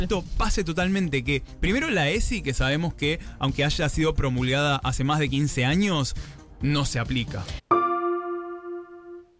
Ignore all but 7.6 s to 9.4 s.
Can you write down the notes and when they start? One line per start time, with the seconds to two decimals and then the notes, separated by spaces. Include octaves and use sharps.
7.71 F4 D6